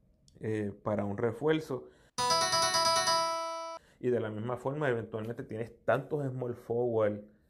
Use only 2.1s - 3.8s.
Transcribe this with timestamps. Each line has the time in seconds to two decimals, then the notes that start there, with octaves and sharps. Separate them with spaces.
2.18 B3
2.30 E4
2.41 F#4
2.52 E4
2.62 F#4
2.74 E4
2.85 E4
2.96 F#4
3.07 E4